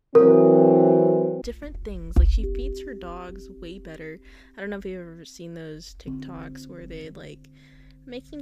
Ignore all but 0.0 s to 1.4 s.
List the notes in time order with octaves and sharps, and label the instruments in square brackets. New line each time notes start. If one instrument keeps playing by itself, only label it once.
[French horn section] E3 F#3 C4 [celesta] A#4